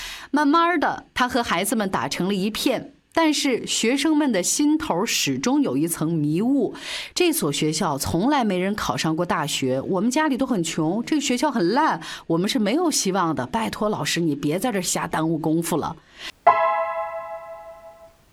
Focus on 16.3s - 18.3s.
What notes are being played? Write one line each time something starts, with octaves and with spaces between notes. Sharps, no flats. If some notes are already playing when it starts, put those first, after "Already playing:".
E5 G#5 B5 C6